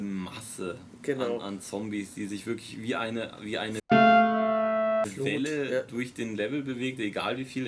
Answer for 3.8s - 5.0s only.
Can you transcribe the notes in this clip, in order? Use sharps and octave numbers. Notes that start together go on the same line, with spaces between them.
A3 F5
E5